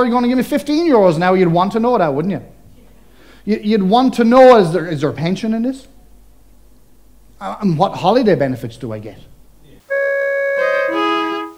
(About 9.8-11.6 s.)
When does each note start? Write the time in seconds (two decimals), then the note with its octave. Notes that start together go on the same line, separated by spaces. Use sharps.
9.91 C#5
10.58 C5 D#5
10.90 E4 G#4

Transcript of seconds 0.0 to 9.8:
Or are you going to give me 15 euros an hour? You'd want to know that, wouldn't you? You'd want to know is there, is there a pension in this? Uh, and what holiday benefits do I get?